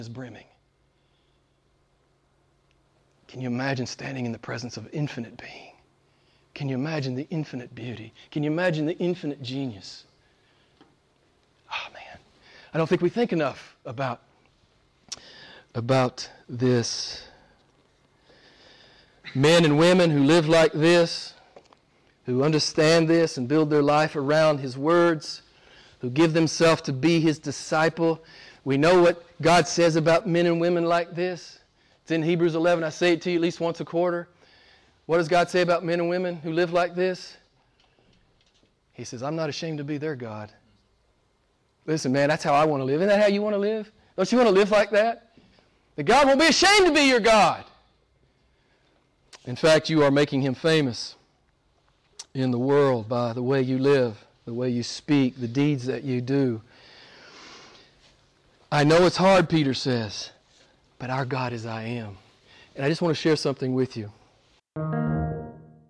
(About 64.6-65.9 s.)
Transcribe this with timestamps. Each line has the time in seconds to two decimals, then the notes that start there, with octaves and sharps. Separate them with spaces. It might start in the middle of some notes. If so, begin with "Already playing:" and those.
64.76 D#3
64.93 A#3
65.07 D#2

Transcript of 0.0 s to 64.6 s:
is brimming. Can you imagine standing in the presence of infinite being? Can you imagine the infinite beauty? Can you imagine the infinite genius? Oh man. I don't think we think enough about about this. Men and women who live like this, who understand this and build their life around his words, who give themselves to be his disciple. We know what God says about men and women like this. It's in Hebrews 11. I say it to you at least once a quarter. What does God say about men and women who live like this? He says, I'm not ashamed to be their God. Listen, man, that's how I want to live. Isn't that how you want to live? Don't you want to live like that? That God won't be ashamed to be your God. In fact, you are making him famous in the world by the way you live, the way you speak, the deeds that you do. I know it's hard, Peter says, but our God is I am. And I just want to share something with you.